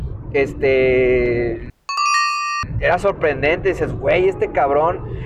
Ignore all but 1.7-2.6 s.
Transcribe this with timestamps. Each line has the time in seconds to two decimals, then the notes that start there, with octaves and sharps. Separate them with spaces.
1.89 C#6
1.97 D6
2.06 D#7
2.14 A#6